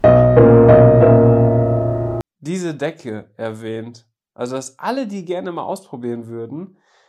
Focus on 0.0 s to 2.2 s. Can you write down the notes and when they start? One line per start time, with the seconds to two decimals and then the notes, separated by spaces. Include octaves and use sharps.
0.04 B1 D#5
0.36 A#2 A#3 C#4
0.68 B1 D#5
1.01 A#2 A#3 C#4 E5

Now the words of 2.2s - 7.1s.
diese Decke erwähnt. Also dass alle die gerne mal ausprobieren würden,